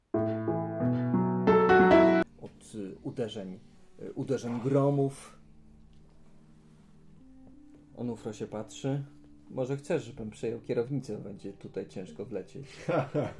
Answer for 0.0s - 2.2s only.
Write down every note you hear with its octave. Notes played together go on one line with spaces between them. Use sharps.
A2
E3
B2
F#3
F#3 A4
F#4
F#3
E4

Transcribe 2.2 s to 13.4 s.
od y, uderzeń, y, uderzeń gromów. Onufro się patrzy. Może chcesz, żebym przejął kierownicę, będzie tutaj ciężko wlecieć.